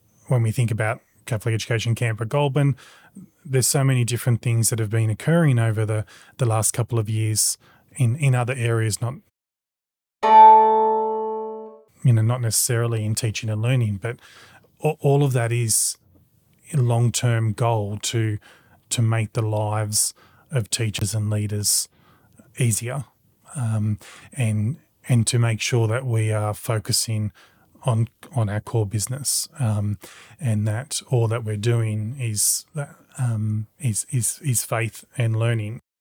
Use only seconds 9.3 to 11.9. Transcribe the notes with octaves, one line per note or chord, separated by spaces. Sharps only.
A3 A4 D5 A#5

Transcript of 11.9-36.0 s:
you know not necessarily in teaching and learning, but all of that is a long term goal to to make the lives of teachers and leaders easier, um, and and to make sure that we are focusing on on our core business, um, and that all that we're doing is that um, is is is faith and learning.